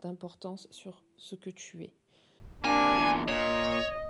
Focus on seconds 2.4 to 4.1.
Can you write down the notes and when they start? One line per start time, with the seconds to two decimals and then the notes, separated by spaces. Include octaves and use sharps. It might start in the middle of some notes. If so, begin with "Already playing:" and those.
2.65 C3 A#3 D4 G#5
2.98 E2 A#2
3.28 A#2 C#5 D#5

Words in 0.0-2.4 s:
d'importance sur ce que tu es.